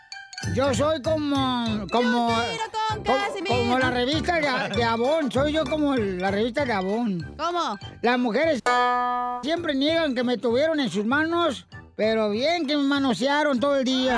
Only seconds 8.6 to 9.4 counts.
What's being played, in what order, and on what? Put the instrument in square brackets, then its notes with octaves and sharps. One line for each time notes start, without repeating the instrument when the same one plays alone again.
[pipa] B3